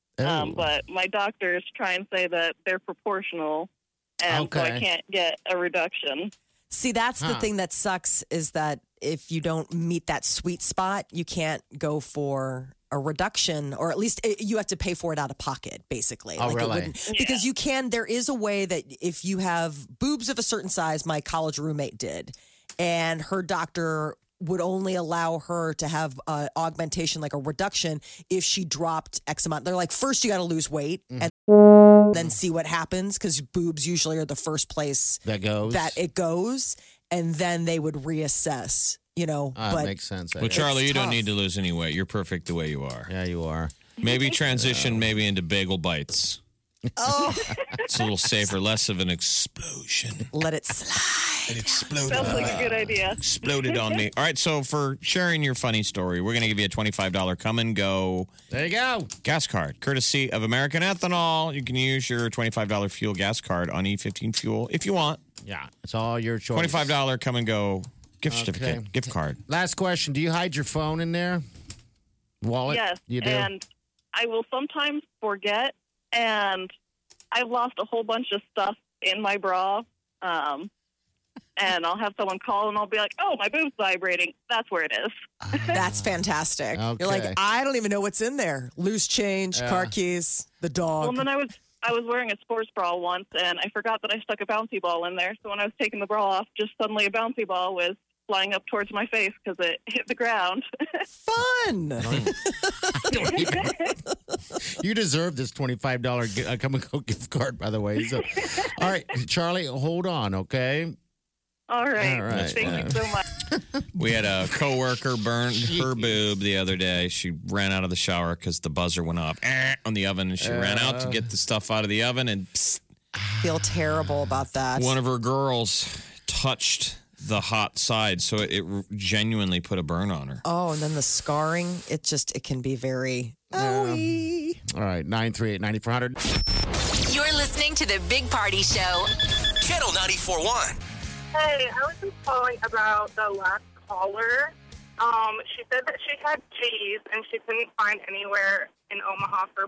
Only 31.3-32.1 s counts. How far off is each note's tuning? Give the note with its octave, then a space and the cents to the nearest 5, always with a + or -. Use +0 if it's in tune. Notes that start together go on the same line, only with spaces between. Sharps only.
G#3 +5